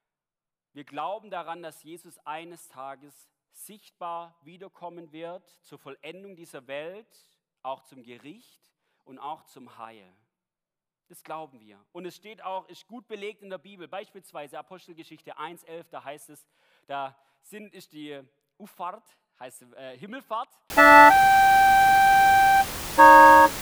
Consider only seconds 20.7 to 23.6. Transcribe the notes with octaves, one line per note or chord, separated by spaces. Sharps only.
D4 E5 A5
G5
D#4 C#5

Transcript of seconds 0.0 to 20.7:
wir glauben daran, dass Jesus eines Tages sichtbar wiederkommen wird zur Vollendung dieser Welt, auch zum Gericht und auch zum Heil. Das glauben wir. Und es steht auch, ist gut belegt in der Bibel, beispielsweise Apostelgeschichte 1,11, da heißt es, da sind, ist die Uffahrt, heißt äh, Himmelfahrt.